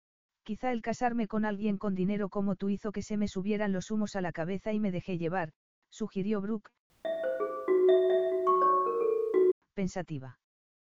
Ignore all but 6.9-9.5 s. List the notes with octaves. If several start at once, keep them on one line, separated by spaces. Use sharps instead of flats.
E5
C5
G#4
F#4
E5
E5
F#4
C#6
C#5
A#4
A4
F#4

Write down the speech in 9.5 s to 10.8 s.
pensativa.